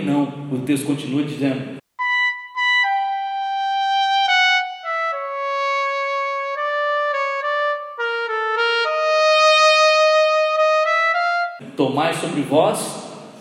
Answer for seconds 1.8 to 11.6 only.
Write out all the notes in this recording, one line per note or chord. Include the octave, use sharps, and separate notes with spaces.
B5
B5
G5
F#5
E5
C#5
D5
C#5
D5
A#4
A4
A#4
D#5
D#5
E5
F5